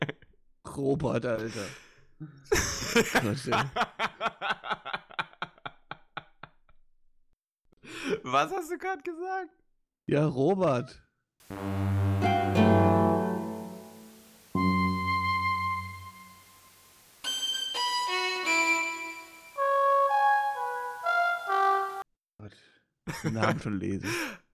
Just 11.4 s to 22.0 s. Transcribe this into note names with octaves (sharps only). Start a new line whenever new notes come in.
G2
F#4 F5 G5
E3 F#3 A3 G4
F#2 C6
G6
B5
F#4
E4 D7
C#5
G#5
B4
F5
G4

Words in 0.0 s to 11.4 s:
Robert, Alter. Was hast du gerade gesagt? Ja, Robert.